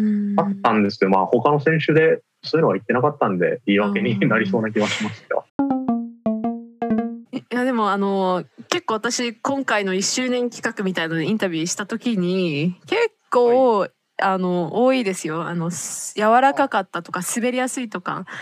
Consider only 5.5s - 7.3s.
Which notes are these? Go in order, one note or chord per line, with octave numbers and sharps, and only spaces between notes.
C#4
C4
A#3
A3
A#3
A#3
A3
A#3